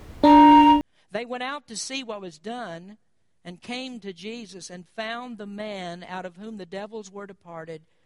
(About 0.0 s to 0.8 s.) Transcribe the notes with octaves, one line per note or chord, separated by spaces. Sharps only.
D4 A#5